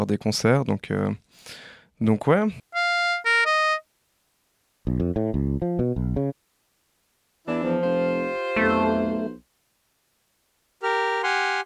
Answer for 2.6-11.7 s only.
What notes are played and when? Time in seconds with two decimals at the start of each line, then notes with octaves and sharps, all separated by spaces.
2.75 F5
3.25 A#4
3.46 D#5
4.87 B1
5.00 F2
5.16 A2
5.34 C#2
5.62 F3
5.79 B2
5.96 B1
6.16 C#3
7.47 E2 E3 D4 E4
7.63 E2 F3
7.83 F1 F4 G4 C5
8.56 B1 F2 A3
10.83 G4 A#4 F6
11.23 G4 F#5 G#5 C6 F6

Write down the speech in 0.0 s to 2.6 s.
des concerts. Donc, euh, donc ouais,